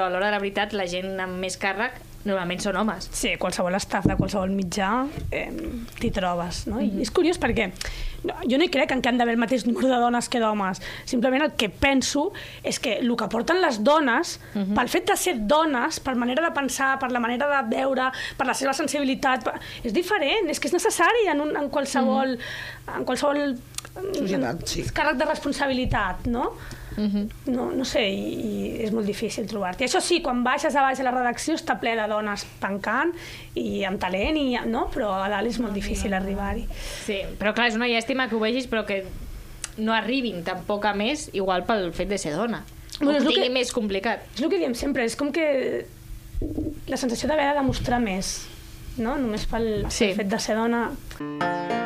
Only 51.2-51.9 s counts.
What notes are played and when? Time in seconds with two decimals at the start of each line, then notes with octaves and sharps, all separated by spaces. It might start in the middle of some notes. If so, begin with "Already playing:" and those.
Already playing: D3
51.41 F3
51.70 A#3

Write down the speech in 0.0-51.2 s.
a l'hora de la veritat la gent amb més càrrec normalment són homes. Sí, qualsevol staff de qualsevol mitjà eh, t'hi trobes, no? I és curiós perquè no, jo no hi crec en que han d'haver el mateix número de dones que d'homes. Simplement el que penso és que el que porten les dones, pel fet de ser dones, per manera de pensar, per la manera de veure, per la seva sensibilitat, per... és diferent, és que és necessari en, un, en qualsevol, en qualsevol Societat, sí. càrrec de responsabilitat, no? No, no sé, i, i és molt difícil trobar-te. Això sí, quan baixes a baix a la redacció està ple de dones tancant i amb talent, i, no? però a dalt és molt difícil arribar-hi. Sí, però clar, és una llàstima que ho vegis, però que no arribin tampoc a més, igual pel fet de ser dona. Bueno, és el que- més complicat. És el que diem sempre, és com que la sensació d'haver de demostrar més, no? Només pel, Sí. pel fet de ser dona.